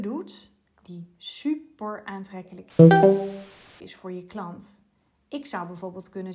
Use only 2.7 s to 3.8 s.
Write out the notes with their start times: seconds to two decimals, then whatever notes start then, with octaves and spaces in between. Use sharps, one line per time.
2.79 E3
2.91 G4
3.03 G3